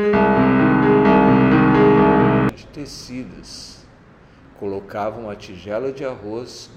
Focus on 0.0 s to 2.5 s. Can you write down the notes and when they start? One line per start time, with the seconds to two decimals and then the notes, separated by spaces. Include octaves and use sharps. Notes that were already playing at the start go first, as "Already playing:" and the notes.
Already playing: G#3
0.13 C2
0.37 C3
0.59 D#3
0.83 G#3
1.05 C2
1.28 C3
1.51 D#3
1.74 G#3
1.97 C2
2.20 C3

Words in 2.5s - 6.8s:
de tecidos colocavam uma tigela de arroz